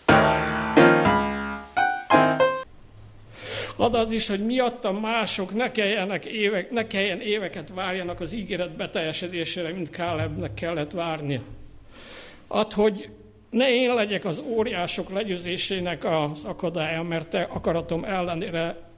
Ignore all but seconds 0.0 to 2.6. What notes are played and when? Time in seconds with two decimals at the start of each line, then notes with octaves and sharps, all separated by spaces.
0.08 A1 D2 A2 D#3 C#5 G5
0.77 D#3 F3 A#3 C#4 F4
1.05 C#2 B5
1.77 F#5 G5
2.10 D#3 C4 E4 G#5 C6
2.40 C5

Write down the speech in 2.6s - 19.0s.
Ad az is, hogy miattam mások ne, kelljenek évek, ne kelljen éveket várjanak az ígéret beteljesedésére, mint Kálebnek kellett várni. Ad, hogy ne én legyek az óriások legyőzésének az akadálya, mert te akaratom ellenére